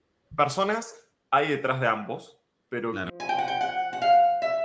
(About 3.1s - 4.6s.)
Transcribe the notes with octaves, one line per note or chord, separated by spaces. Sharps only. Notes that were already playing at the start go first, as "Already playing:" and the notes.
Already playing: F3
G#5
G5
F#5
G5
F#5
F#5
F5
E5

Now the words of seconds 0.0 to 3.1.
personas hay detrás de ambos, pero claro.